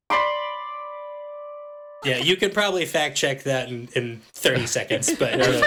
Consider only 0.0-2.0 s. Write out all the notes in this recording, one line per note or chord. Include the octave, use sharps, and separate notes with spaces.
D5 B5 C6 D6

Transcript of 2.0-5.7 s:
Yeah, you could probably fact check that in, in 30 seconds, but Yeah, it's know,